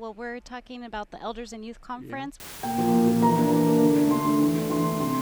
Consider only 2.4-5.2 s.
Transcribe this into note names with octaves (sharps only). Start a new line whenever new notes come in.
A#2 G5
F3 A#3
A#2
F3 A#3
E3 A#5
A#3 D4
E3
A#3 D4
D3
A3 D4
D3 C6
A3 D4
E3
A3 D4
E3 C6
A3 D4
C3 C6